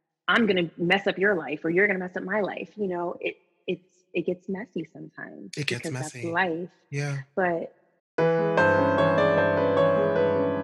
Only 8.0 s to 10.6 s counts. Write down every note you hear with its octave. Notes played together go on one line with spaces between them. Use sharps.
E3 B4
G#3
G2 C5
C#4
E3 C#5
G#3 D5
G2 C5
C#4 B4
E3 C#5
G#3
G2 B4
C#4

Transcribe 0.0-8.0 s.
I'm going to mess up your life or you're going to mess up my life. You know, it it's it gets messy sometimes. It gets messy. That's life. Yeah. But